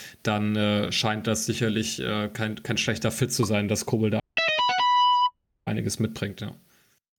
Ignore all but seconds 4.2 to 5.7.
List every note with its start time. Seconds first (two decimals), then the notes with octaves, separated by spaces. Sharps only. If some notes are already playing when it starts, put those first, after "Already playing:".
4.38 E5
4.49 D#5
4.59 B5
4.69 F#5
4.79 B5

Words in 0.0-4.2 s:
dann äh, scheint das sicherlich äh, kein, kein schlechter Fit zu sein, dass Kobel da